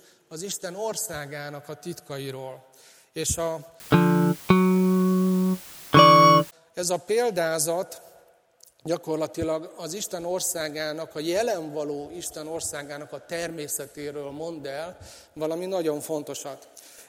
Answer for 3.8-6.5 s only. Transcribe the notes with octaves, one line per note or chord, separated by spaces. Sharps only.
D3 F3
F#3
D3 E3 D5 C#6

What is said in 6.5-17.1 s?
ez a példázat gyakorlatilag az Isten országának, a jelen való Isten országának a természetéről mond el valami nagyon fontosat.